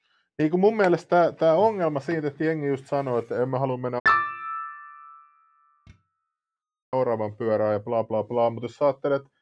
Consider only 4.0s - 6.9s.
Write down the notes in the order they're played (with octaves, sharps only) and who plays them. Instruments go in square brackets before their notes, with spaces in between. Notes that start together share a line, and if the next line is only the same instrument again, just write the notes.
[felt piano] D6 E6 A6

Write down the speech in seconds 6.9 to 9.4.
oravan pyörään ja bla bla bla, mutta jos ajattelet,